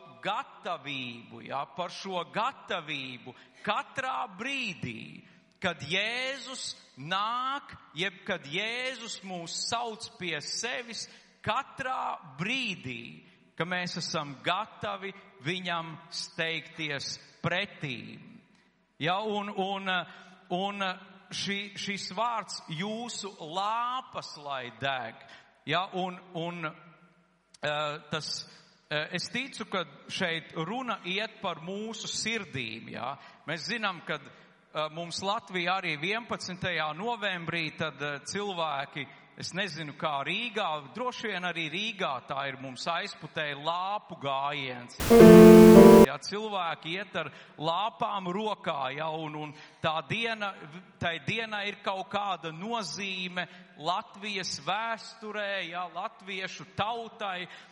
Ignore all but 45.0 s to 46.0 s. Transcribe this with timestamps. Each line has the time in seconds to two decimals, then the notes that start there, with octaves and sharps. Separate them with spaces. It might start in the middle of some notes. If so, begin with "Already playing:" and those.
45.10 A#3
45.20 F3 A3
45.75 G3 A#3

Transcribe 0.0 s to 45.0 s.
gatavību, ja, par šo gatavību katrā brīdī, kad Jēzus nāk, jeb kad Jēzus mūs sauc pie sevis, katrā brīdī, ka mēs esam gatavi viņam steigties pretīm. Ja, un, un, un šī, šis vārds jūsu lāpas lai deg, ja, un, un Eh, tas, eh, es ticu, ka šeit runa iet par mūsu sirdīm. Jā. Mēs zinām, ka mums Latvijā arī 11. novembrī tad cilvēki, es nezinu kā Rīgā, droši vien arī Rīgā tā ir mums aizputēja lāpu gājiens.